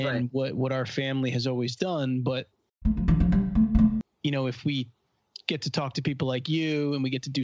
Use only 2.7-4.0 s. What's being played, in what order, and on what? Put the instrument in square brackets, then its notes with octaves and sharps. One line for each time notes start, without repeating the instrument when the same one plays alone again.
[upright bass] A3
F3
E3
F3
G3
A3
A#3
A3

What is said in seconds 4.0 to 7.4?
you know, if we get to talk to people like you and we get to do